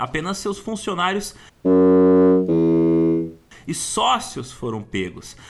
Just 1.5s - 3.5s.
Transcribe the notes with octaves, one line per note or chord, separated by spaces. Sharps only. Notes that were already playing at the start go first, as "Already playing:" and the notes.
F#2
E2